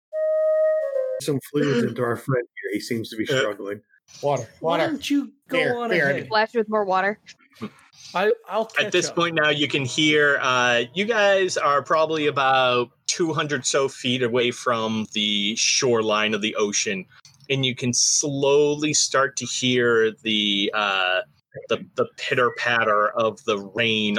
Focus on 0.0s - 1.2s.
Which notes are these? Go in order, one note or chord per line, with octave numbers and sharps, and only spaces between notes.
D#5
C#5
C5